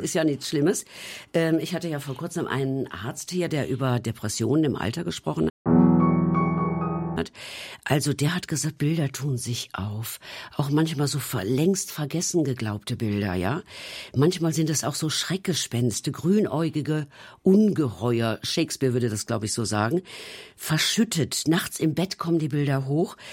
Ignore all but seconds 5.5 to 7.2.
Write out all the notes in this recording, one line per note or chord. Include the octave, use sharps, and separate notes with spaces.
E2 B2 F#3
C#6
C#6
C#6
D#6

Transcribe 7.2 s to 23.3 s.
hat. Also der hat gesagt, Bilder tun sich auf. Auch manchmal so längst vergessen geglaubte Bilder, ja. Manchmal sind es auch so Schreckgespenste, grünäugige Ungeheuer. Shakespeare würde das, glaube ich, so sagen. Verschüttet. Nachts im Bett kommen die Bilder hoch hoch,